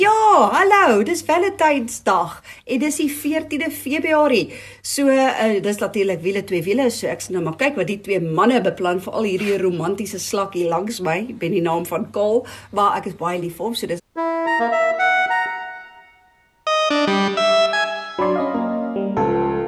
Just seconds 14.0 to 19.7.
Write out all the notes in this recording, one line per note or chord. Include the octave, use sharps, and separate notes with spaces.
E4
A#5
A#3
E5
F#5
A#5
D#5
D4
G3
E5
G#5
F#3 D4 D5 B5 C6
C#4 D#5 F5
A#3
G3
C#2 F3 A4